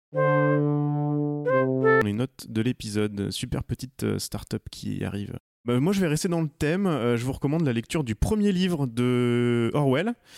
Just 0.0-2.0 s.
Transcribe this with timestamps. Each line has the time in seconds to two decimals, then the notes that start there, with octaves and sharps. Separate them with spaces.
0.15 D3 C5
1.45 B4
1.50 C3 C5
1.82 A4